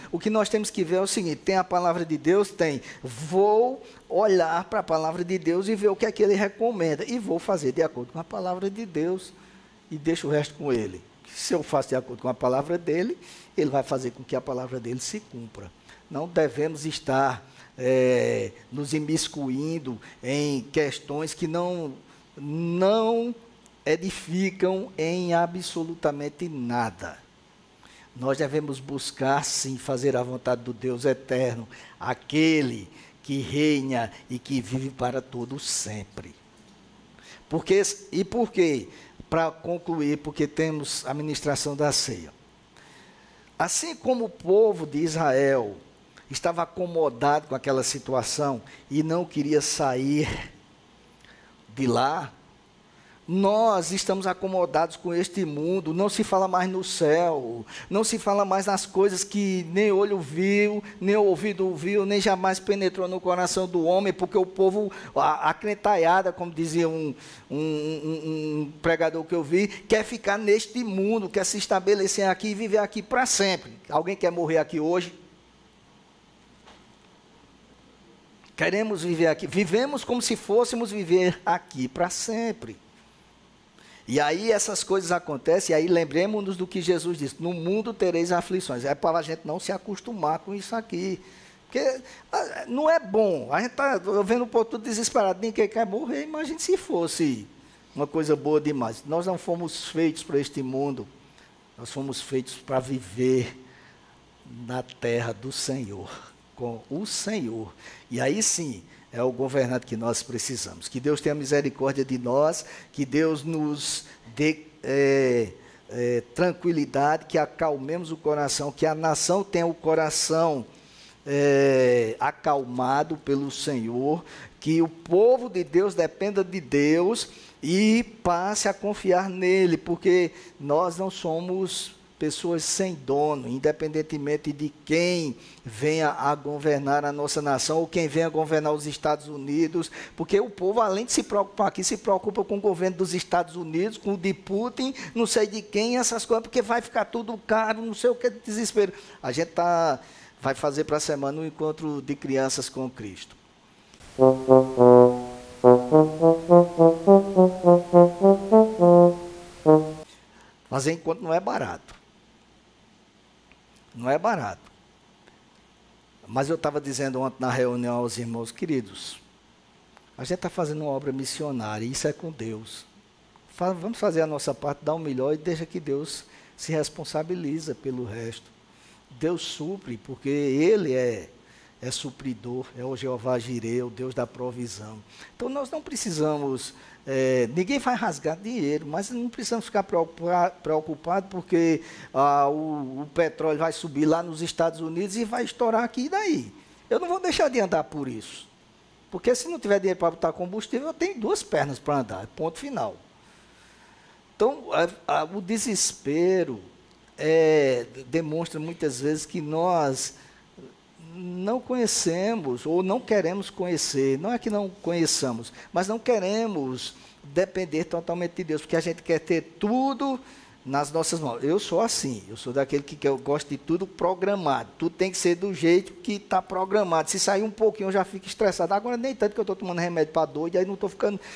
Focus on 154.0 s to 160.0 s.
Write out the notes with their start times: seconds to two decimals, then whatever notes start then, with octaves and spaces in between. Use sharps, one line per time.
154.20 C3
154.49 C3
154.78 B2
155.64 B2
155.92 D#3
156.21 E3
156.50 F3
156.78 E3
157.07 G3
157.36 F#3
157.65 F3
157.94 F3
158.22 G3
158.52 A3
158.80 F3
159.66 D#3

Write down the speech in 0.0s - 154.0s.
O que nós temos que ver é o seguinte: tem a palavra de Deus? Tem. Vou olhar para a palavra de Deus e ver o que é que ele recomenda. E vou fazer de acordo com a palavra de Deus e deixo o resto com ele. Se eu faço de acordo com a palavra dele, ele vai fazer com que a palavra dele se cumpra. Não devemos estar é, nos imiscuindo em questões que não não edificam em absolutamente nada. Nós devemos buscar sim fazer a vontade do Deus eterno, aquele que reina e que vive para todo sempre. Porque, e por quê? Para concluir, porque temos a ministração da ceia. Assim como o povo de Israel estava acomodado com aquela situação e não queria sair de lá, nós estamos acomodados com este mundo, não se fala mais no céu, não se fala mais nas coisas que nem olho viu, nem ouvido ouviu, nem jamais penetrou no coração do homem, porque o povo, a, a crentalhada, como dizia um, um, um, um pregador que eu vi, quer ficar neste mundo, quer se estabelecer aqui e viver aqui para sempre. Alguém quer morrer aqui hoje? Queremos viver aqui, vivemos como se fôssemos viver aqui para sempre. E aí essas coisas acontecem, e aí lembremos-nos do que Jesus disse: no mundo tereis aflições. É para a gente não se acostumar com isso aqui. Porque ah, não é bom. A gente está vendo o povo tudo desesperado, ninguém quer morrer. Imagine se fosse uma coisa boa demais. Nós não fomos feitos para este mundo, nós fomos feitos para viver na terra do Senhor, com o Senhor. E aí sim, é o governante que nós precisamos. Que Deus tenha misericórdia de nós, que Deus nos dê é, é, tranquilidade, que acalmemos o coração, que a nação tenha o coração é, acalmado pelo Senhor, que o povo de Deus dependa de Deus e passe a confiar nele, porque nós não somos pessoas sem dono, independentemente de quem venha a governar a nossa nação ou quem venha a governar os Estados Unidos, porque o povo, além de se preocupar aqui, se preocupa com o governo dos Estados Unidos, com o de Putin, não sei de quem, essas coisas, porque vai ficar tudo caro, não sei o que, desespero. A gente tá, vai fazer para a semana um encontro de crianças com Cristo.